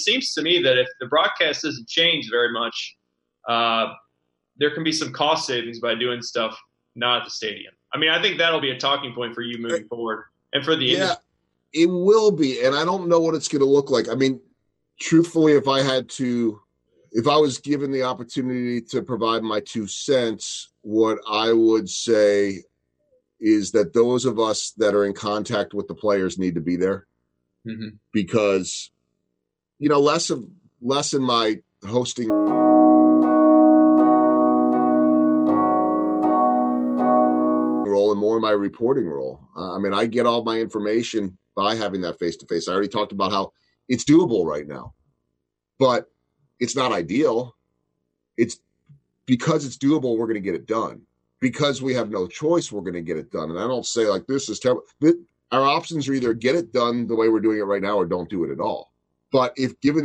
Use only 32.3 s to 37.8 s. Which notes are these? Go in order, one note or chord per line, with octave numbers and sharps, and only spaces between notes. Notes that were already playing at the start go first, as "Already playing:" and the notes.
Already playing: G#2 G#3 C#4
D#3 B3 F#4
D#3 B3 F#4
B2 B3 D#4 F#4
D#3 B3 F#4
G#2 F#3 C#4 F#4
B2 F#3 D#4 F#4
D#3 G#3 B3 F#4